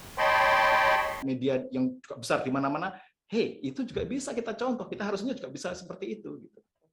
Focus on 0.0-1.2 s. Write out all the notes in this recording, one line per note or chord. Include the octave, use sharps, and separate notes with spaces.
C#5 D#5 G5 A5 B5 C6